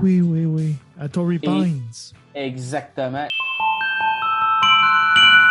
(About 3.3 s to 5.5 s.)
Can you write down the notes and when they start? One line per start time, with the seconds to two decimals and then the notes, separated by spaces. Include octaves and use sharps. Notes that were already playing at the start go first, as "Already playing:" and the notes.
Already playing: E7 G7
3.40 C6
3.60 A5
3.81 G6
4.01 A5
4.22 E6
4.42 E6
4.62 C6 D7 F#7
4.83 F#6
5.03 F#6
5.16 D7 F#7
5.23 F#6